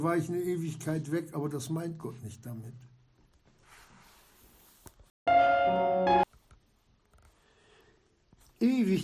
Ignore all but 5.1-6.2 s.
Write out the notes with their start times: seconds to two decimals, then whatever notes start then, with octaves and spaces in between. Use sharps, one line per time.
5.27 C#4 F5
5.67 F#3
6.06 F4 G#5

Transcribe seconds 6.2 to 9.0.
Ewig,